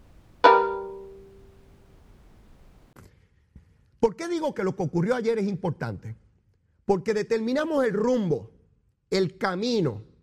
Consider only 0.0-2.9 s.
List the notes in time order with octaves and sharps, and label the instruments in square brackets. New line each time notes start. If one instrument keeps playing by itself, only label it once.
[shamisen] G3 A#4 B4